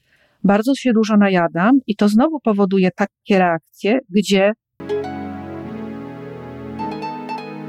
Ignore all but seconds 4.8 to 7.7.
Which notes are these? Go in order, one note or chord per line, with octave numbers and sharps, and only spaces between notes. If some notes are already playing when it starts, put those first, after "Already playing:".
Already playing: F#2 C#3 G#3 C#4 E4
G#4
F#5
E2 B2 A3 C#4 G#4
D#3 G#3 B3 D#4 A4 A5
G#5
A5
A5
G#5